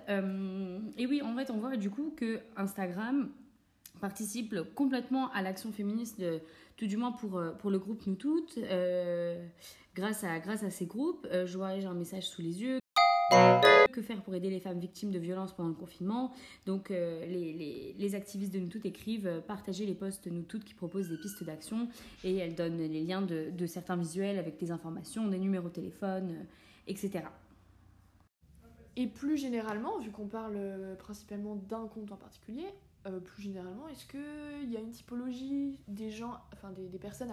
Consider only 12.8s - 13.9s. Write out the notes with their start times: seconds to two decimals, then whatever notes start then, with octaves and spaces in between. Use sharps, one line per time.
12.96 F5 G5 D#6
13.31 B2 F#3 F5 B5 C7
13.63 A2 G#4 B4 D5 A6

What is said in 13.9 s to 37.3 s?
que faire pour aider les femmes victimes de violences pendant le confinement? Donc les, les, les, activistes de Nous Toutes écrivent, partagez les posts Nous Toutes qui proposent des pistes d'action et elles donnent les liens de, de, certains visuels avec des informations, des numéros de téléphone, etc. Et plus généralement, vu qu'on parle principalement d'un compte en particulier, euh, plus généralement, est-ce qu'il y a une typologie des gens, enfin des, des personnes